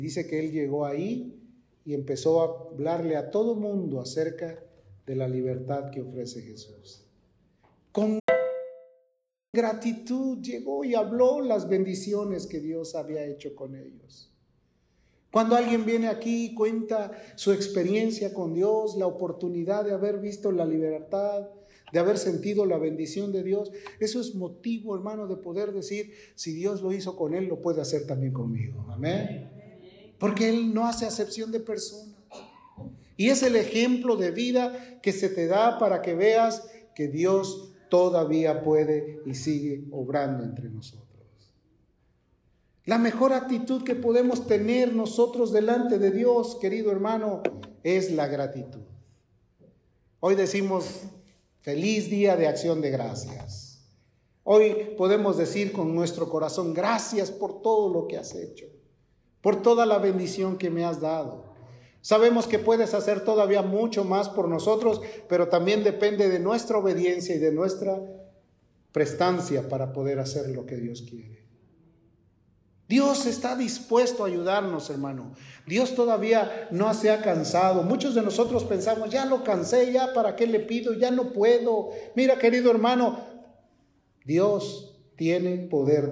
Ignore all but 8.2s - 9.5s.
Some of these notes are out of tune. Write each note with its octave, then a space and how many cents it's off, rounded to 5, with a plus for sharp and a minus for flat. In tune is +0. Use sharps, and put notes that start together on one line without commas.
C5 -30 E5 +0